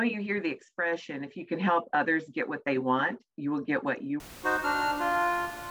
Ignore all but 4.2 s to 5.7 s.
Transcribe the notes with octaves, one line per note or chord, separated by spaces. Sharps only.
D#4 F#4 C5
D4 F6
F4